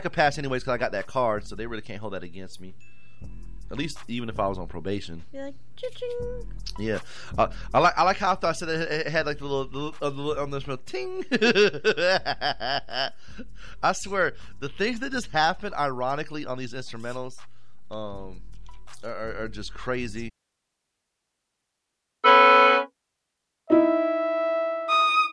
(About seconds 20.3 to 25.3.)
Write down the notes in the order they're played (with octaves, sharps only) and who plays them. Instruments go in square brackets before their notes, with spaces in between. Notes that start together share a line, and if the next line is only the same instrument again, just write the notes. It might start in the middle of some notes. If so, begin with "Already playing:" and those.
[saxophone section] B3 C#4 A4 B4
[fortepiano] D#4 E4 [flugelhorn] E5
[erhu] D#6